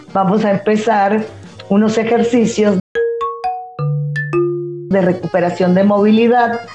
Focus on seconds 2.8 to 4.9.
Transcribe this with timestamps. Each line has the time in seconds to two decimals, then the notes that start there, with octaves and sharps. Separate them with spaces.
2.95 A#4
3.21 C#6
3.44 F#5
3.79 D3
4.16 A6
4.33 F4